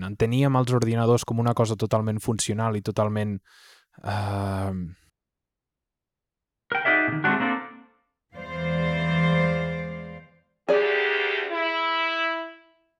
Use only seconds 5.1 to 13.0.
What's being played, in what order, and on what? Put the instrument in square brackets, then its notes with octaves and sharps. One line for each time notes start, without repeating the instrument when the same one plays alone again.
[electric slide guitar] A#4 G5
D#4 F#4 G#4 D5 E5
B2 D#3
G#3 A3 C4 D4 F#4
A#3 C4 D4 A4 D5
[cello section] E2 E3 G#3 C5 D5 F5
[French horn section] D2 G4 [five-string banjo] G#4 D5
[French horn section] E4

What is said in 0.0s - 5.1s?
Enteníem els ordinadors com una cosa totalment funcional i totalment eh,